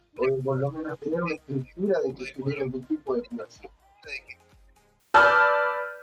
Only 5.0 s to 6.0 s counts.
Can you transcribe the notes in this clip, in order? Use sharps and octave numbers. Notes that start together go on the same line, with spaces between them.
B4 D5 A5 E6 F6 G6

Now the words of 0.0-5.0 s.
o por lo menos tener una estructura de que genere algún tipo de privacidad.